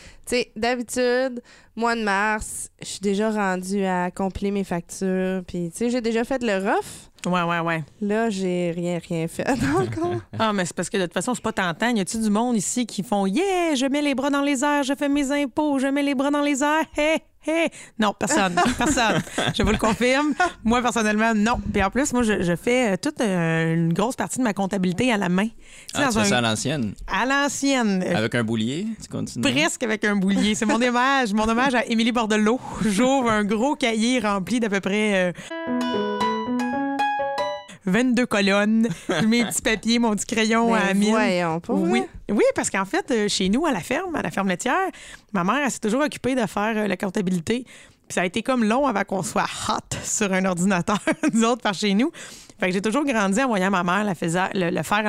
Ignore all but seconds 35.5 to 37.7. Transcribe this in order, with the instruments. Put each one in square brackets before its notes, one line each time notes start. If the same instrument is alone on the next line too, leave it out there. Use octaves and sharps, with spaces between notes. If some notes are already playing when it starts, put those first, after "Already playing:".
Already playing: [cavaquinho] E4
[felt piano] B3
[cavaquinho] B4
[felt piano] G#3
[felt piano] A3 [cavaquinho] B5
[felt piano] B3
[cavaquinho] G#5
[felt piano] C#4
[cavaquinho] G#5
[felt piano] C#5
[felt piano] D5 [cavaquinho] B5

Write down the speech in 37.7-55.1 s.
22 colonnes. Mes petits papiers, mon petit crayon Ben, à mine. voyons, pour Oui, oui, parce qu'en fait, euh, chez nous, à la ferme, à la ferme laitière, ma mère, elle s'est toujours occupée de faire euh, la comptabilité. Puis ça a été comme long avant qu'on soit hot sur un ordinateur, nous autres, par chez nous. Fait que j'ai toujours grandi en voyant ma mère la faisait- le, le faire à